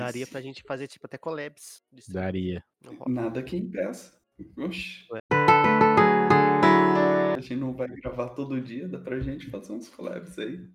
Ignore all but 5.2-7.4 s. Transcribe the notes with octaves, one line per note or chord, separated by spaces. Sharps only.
D3 B4
A4
A3 B4
A4
F#3 G#4
D3 G#4
F#3 E4
D4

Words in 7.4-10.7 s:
a gente não vai gravar todo dia, dá pra gente fazer uns collabs aí.